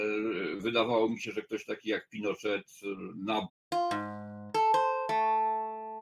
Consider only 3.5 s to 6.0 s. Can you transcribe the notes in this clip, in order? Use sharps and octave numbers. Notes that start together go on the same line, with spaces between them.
F4
G#2
A4
C5
A3